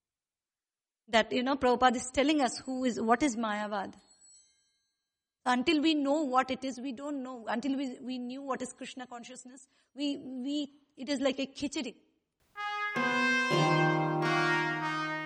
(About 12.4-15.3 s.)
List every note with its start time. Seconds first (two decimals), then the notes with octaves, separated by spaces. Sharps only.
12.57 G#4
12.96 B3 C5
13.50 D#3 F3 G3
14.22 A#3 F#5 C#6
14.81 D#4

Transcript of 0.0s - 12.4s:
That, you know, Prabhupada is telling us who is, what is Mayavad. Until we know what it is, we don't know. Until we, we knew what is Krishna consciousness, we, we, it is like a khichdi.